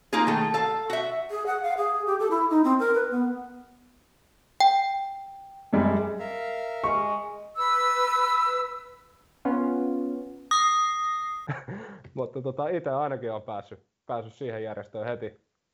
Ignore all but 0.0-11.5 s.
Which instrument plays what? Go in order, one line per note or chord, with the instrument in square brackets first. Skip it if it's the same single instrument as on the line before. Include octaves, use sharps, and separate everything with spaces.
[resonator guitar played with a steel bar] A#3 D#4 F4 G#4
D#3 A3
A4 F5
F#4 E5
[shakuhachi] G#4
F#5
F5
G#4
G4
A4
E4
D#4
C4
A#4
B4
B3
[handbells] G5
[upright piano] F#2 G3 G#3
[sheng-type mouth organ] A#4 E5 F5
[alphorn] G#3 [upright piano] C#6
[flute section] B4 E6
[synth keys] B3 C#4 F4
[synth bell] D#6 [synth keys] A#6 C7